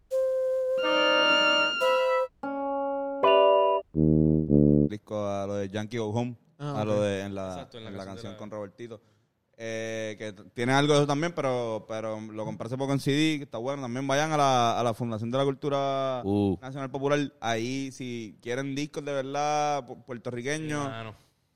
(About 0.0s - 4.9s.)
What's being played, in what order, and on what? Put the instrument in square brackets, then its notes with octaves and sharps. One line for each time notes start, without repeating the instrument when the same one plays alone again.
[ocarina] C5
[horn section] D#4 D5 [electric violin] F6
[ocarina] C5 [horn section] E5 B5
[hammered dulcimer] C#4
[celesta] G4 E5 F7 [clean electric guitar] B4 [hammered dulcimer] D5
[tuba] D#2
D2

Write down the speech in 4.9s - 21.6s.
disco a lo de Yankee Go Home, Ah, a lo de, en la, Exacto, en la en la canción la- con Robertito. eh, que tiene algo de eso también, pero, pero lo compré hace poco en CD, que está bueno. También vayan a la, a la Fundación de la Cultura Uh. Nacional Popular. Ahí, si quieren discos de verdad pu- puertorriqueños, Mano.